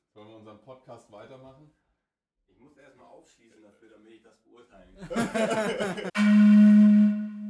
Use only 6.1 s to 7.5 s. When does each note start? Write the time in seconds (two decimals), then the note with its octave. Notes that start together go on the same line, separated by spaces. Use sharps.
6.16 G#3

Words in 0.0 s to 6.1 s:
Sollen wir unseren Podcast weitermachen? Ich muss erstmal aufschließen dafür, damit ich das beurteilen kann.